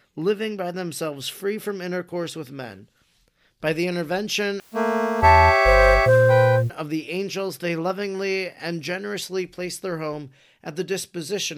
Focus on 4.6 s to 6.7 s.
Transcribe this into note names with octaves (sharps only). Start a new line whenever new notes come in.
A3 A#3
E2 G4 C#5 E5 A5
G1 C5
A#2 C5
B4 G5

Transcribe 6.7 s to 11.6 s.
of the angels, they lovingly and generously placed their home at the disposition